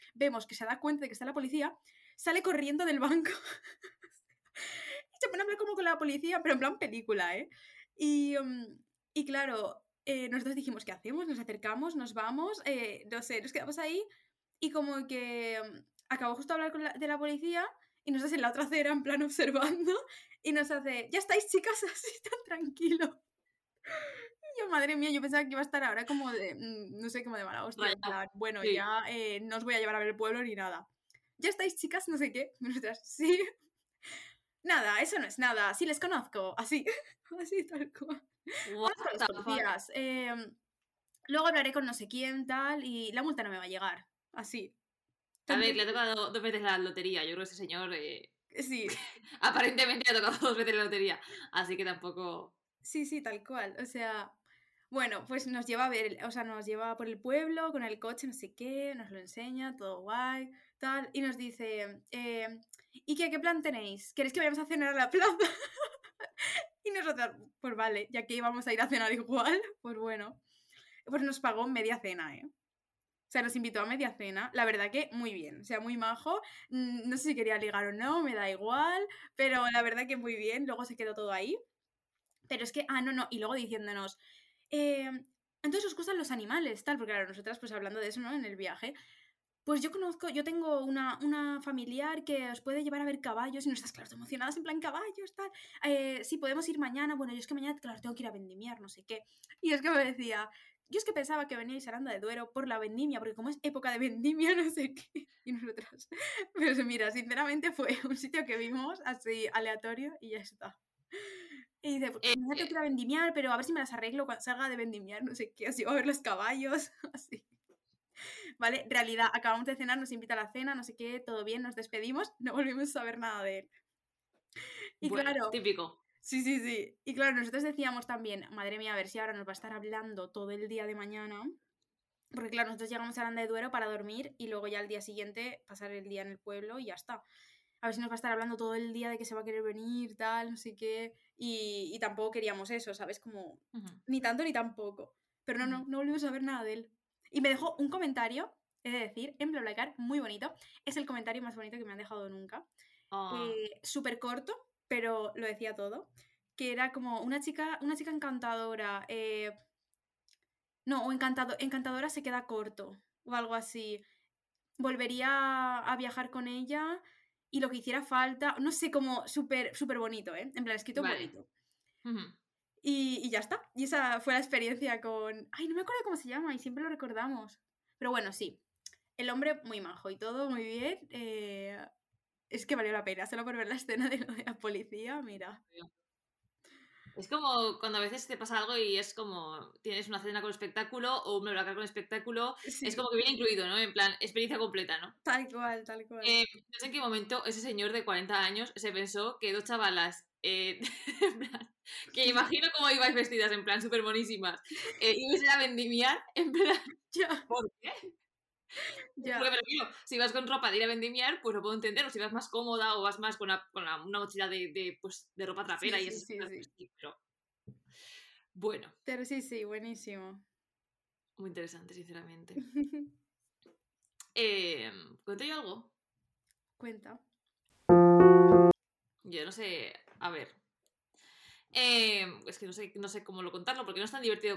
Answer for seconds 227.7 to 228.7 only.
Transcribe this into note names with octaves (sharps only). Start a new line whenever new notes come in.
F3
F#4
F3